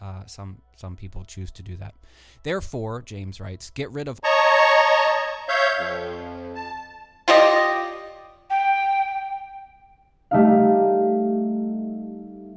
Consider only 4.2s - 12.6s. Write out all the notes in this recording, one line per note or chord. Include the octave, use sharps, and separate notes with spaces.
C#5 D#5 A5 A#5 C#6
C#5 E5 F5 G6
F2
A5
F4 G4 D5 D#5
G5
G3 A3 D#4 F5